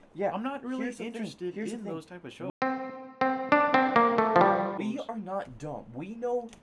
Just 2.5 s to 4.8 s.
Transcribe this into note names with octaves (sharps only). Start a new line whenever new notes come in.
C4
C4
D4
C4
A#3
A3
F3
G3